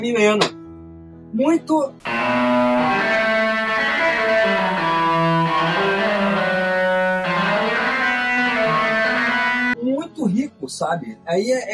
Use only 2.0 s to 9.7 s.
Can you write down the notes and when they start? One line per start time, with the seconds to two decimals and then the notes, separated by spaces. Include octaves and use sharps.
2.07 A#2
2.19 B2
2.78 D#3
2.89 G3
2.99 A3
3.68 A3
3.77 C#4
3.88 D4
3.98 E4
4.08 A#3
4.18 A3
4.28 A3
4.42 G3
4.57 F#3
4.78 E3
5.46 D#3
5.58 E3
5.66 F3
5.77 G3
5.99 A3
6.07 G#3
6.17 G3
6.26 F3
6.36 F#3
7.25 F3
7.36 G3
7.46 G#3
7.56 A3
7.66 A#3
7.75 B3
7.85 C4
8.01 B3
8.37 B3
8.46 A#3
8.55 A3
8.66 D#3
8.75 A3
9.04 B3
9.16 A#3
9.27 B3